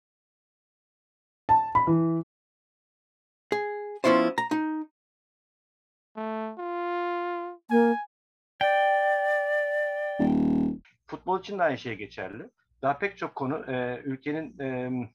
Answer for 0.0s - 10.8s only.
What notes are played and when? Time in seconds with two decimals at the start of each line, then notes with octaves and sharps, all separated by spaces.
1.49 A5
1.75 B5
1.87 E3
3.52 G#4
4.04 F3 B3 C#4 E4 F4 C5
4.38 A#5
4.51 D#4
6.17 A3
6.59 F4
7.70 A#3 G#5
8.61 D5 G5
10.19 D#1